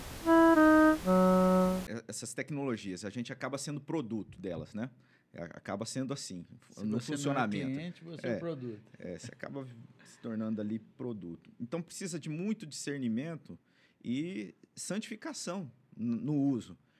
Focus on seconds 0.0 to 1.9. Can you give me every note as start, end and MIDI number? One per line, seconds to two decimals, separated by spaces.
0.24 0.54 64
0.56 0.91 63
1.05 1.82 54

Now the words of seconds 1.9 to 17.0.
essas tecnologias, a gente acaba sendo produto delas, né, é, acaba sendo assim, se no funcionamento. Não é cliente, você é, é produto. É, você acaba se tornando ali produto. Então precisa de muito discernimento e santificação no uso.